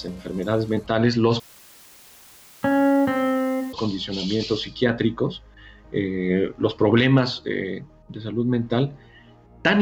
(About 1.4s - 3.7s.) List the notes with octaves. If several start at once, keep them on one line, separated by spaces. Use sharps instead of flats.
C#4
C4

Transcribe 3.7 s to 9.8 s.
condicionamientos psiquiátricos, eh, los problemas de salud mental, tan